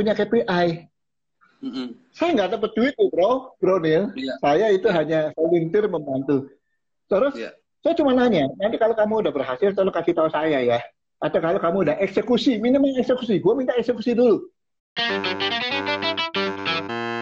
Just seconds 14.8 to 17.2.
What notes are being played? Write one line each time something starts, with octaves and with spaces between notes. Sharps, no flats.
A#3
G2 G3
F#3
G3
A#3
B3
G2 C#4
D4
E4
E4
G2 G3
G2
G2
F#2 E3
G2
A#2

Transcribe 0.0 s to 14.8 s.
punya KPI. Mm-hmm. Saya nggak dapat duit tuh, bro, bro Neil. Yeah. Saya itu yeah. hanya volunteer membantu. Terus yeah. saya cuma nanya, nanti kalau kamu udah berhasil, tolong kasih tahu saya ya. Atau kalau kamu udah eksekusi, minimal eksekusi. Gue minta eksekusi dulu.